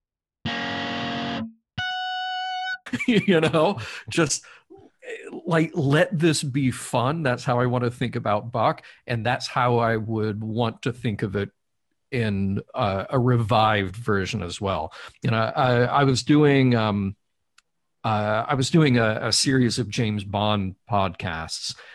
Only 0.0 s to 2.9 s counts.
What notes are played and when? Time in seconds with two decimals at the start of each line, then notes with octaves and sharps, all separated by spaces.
0.46 A#3 C#4
1.79 F#5